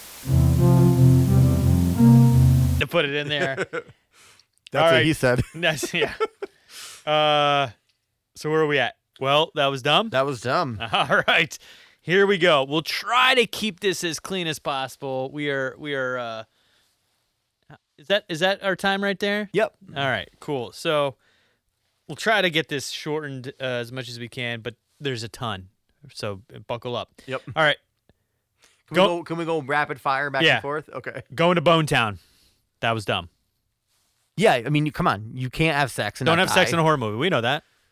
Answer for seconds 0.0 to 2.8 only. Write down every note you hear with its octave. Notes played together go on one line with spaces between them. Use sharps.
E2 C3
C2 C3 F3
F2 C3
E2 C3 G3
F2 C3
C2 C3 A#3
E2 C3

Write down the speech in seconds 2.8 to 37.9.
to put it in there. That's All what right. he said. That's yeah. Uh, so where are we at? Well, that was dumb. That was dumb. All right. Here we go. We'll try to keep this as clean as possible. We are we are uh Is that is that our time right there? Yep. All right, cool. So we'll try to get this shortened uh, as much as we can, but there's a ton. So buckle up. Yep. All right. Can Go- we go? Can we go rapid fire back Yeah. and forth? Okay. Going to Bone Town. That was dumb. Yeah, I mean, you, come on, you can't have sex and Don't not have sex die. in a horror movie. We know that.